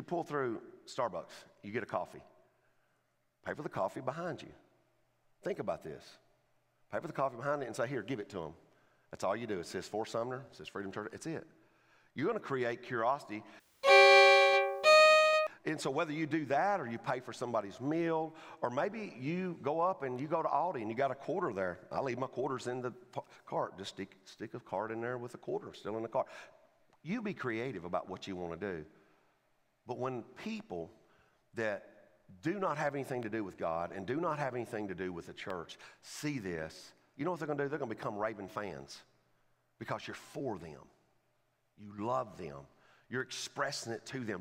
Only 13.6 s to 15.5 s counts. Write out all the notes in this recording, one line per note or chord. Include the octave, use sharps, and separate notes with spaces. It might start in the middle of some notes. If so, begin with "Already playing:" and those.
G4 C#5
D#5